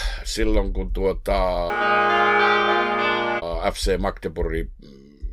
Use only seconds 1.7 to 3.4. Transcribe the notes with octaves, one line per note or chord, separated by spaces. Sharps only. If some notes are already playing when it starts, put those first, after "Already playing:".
Already playing: A#2 G#3
D#4
F4
G4
A#2 G#3 F4
D4